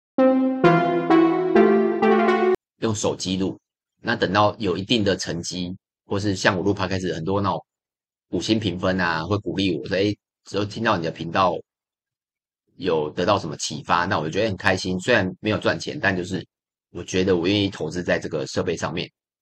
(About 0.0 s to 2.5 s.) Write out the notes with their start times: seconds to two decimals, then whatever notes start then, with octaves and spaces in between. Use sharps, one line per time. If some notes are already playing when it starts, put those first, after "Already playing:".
0.18 C4
0.64 E3 F4
1.10 E4 F#4
1.55 A3 F4 G4
2.02 A3 G4
2.11 F#4
2.18 F4
2.28 F#4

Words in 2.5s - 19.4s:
用手机录。那等到有一定的成绩，或是像我录 Podcast 很多那种 五星评分啊，会鼓励我说，哎。只有听到你的频道有得到什么启发，那我就觉得很开心。虽然没有赚钱，但就是我觉得我愿意投资在这个设备上面。